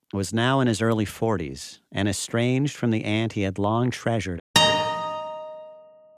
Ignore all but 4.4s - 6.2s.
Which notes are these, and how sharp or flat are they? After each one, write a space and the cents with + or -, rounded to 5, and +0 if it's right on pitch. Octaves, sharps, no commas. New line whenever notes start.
D#5 +0 A#5 +0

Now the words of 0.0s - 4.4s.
was now in his early 40s and estranged from the aunt he had long treasured